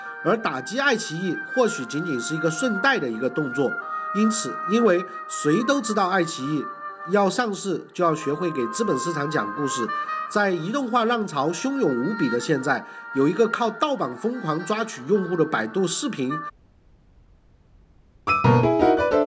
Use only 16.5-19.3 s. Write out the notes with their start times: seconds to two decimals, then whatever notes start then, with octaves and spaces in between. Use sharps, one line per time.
18.27 D6 E6 D#7
18.44 G1 B2 A#3 A#5
18.63 E4 G#4
18.79 D#4 E4 F#4 A#4
18.97 B4 D5 F#6
19.11 D4 A4 C5 E5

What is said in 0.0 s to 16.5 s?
而打击爱奇艺或许仅仅是一个顺带的一个动作。因此，因为谁都知道爱奇艺。要上市就要学会给资本市场讲故事。在移动化浪潮汹涌无比的现在，有一个靠盗版疯狂抓取用户的百度视频